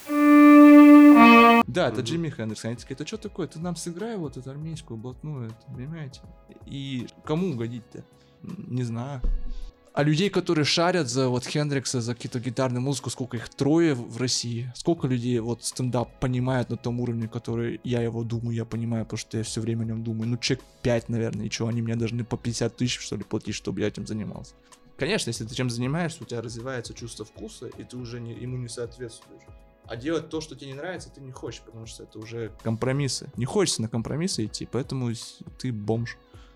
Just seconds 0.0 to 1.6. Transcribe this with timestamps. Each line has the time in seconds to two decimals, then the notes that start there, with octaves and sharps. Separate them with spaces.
0.12 D4
1.15 A#3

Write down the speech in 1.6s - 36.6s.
Да, это Джимми Хендрикс. Они такие, это что такое? Ты нам сыграй вот эту армейскую блатную, это, понимаете? И кому угодить-то? Не знаю. А людей, которые шарят за вот Хендрикса, за какие-то гитарную музыку, сколько их трое в России? Сколько людей вот стендап понимают на том уровне, который я его думаю, я понимаю, потому что я все время о нем думаю. Ну, человек 5, наверное, и что, они мне должны по 50 тысяч, что ли, платить, чтобы я этим занимался. Конечно, если ты чем занимаешься, у тебя развивается чувство вкуса, и ты уже не, ему не соответствуешь. А делать то, что тебе не нравится, ты не хочешь, потому что это уже компромиссы. Не хочется на компромиссы идти, поэтому ты бомж.